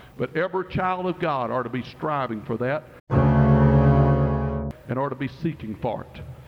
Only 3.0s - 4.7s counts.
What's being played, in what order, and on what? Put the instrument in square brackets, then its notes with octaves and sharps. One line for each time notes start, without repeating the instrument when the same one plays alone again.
[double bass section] D2 C#3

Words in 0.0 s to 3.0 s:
But every child of God are to be striving for that